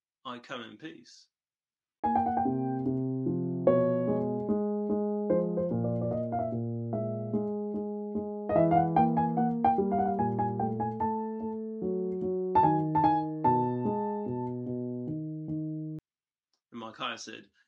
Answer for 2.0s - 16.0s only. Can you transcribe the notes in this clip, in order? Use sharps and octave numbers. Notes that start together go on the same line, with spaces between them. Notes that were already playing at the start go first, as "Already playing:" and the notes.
A#3 G#5
G5
F#5
G5
C3
C3
F3
B2 C#5
G#3
G#3
G#3
F3 C5
C5
A#2
D5
D5
A#2 D#5
F5
E5
A#2
G#3 E5
G#3
G#3
G#3
D#5
E3 E5
F5
F#5
A#3 G5
G#5
A#3 F#5
G5
G3
F5
F#5
F5
A#2 G#5
G#5
A3 G5
G#5
A3 A5
A3
F#3
F#3
A5
D#3 G#5
A5
D#3 G#5
B2 A5
G#3
B2
B2
D#3
D#3